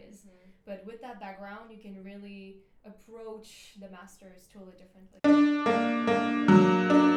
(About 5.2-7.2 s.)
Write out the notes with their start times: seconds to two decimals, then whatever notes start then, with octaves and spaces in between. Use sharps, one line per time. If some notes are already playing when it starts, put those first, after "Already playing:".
5.24 D4
5.66 A#3
6.07 A#3
6.48 F#3
6.90 D4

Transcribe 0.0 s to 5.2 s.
is. Mhm. But with that background, you can really approach the masters totally differently.